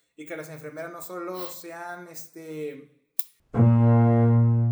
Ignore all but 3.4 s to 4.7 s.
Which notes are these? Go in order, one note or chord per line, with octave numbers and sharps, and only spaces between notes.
A#2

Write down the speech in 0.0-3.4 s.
y que las enfermeras no solo sean este,